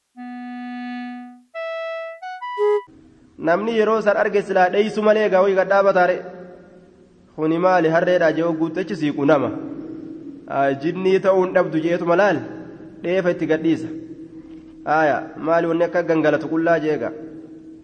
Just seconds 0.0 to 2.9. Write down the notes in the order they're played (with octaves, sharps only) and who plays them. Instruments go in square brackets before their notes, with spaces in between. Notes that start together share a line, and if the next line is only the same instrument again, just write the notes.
[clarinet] B3
E5
F#5
B5
[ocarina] G#4